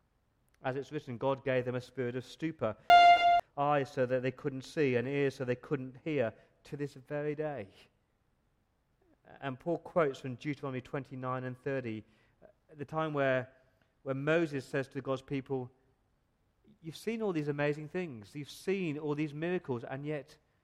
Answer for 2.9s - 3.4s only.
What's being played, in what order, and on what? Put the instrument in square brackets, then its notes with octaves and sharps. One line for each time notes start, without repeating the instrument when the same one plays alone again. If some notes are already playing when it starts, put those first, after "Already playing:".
Already playing: [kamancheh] F5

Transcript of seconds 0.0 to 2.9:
As it's written, God gave them a spirit of stupor,